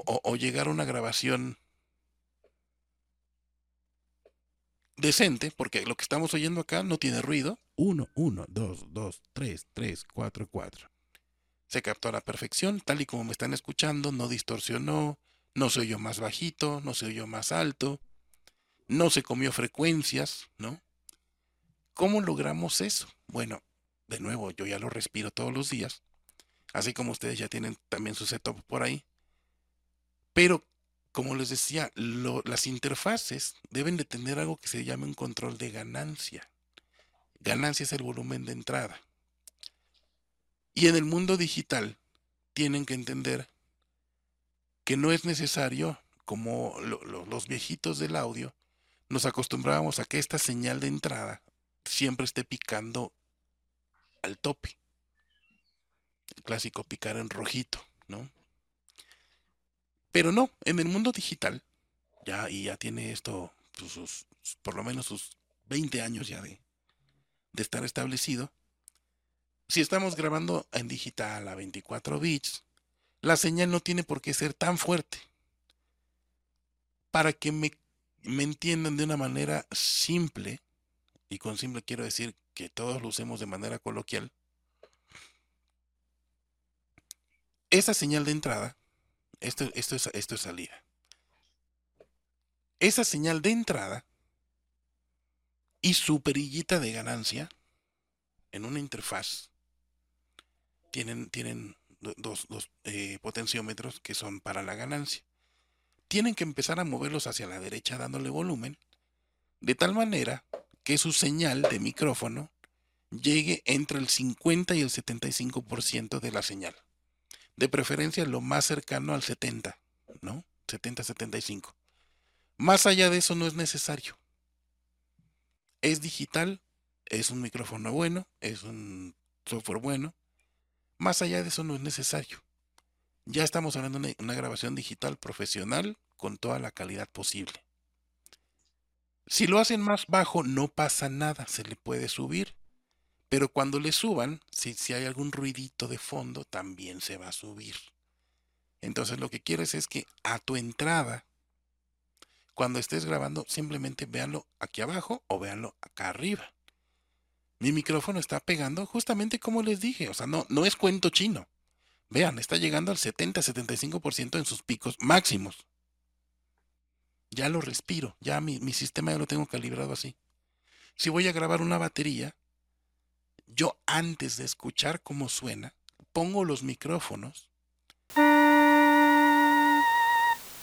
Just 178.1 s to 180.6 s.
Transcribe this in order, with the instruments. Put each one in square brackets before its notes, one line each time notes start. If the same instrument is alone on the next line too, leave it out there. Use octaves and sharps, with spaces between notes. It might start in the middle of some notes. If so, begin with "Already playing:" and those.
[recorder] D4 [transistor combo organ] A#5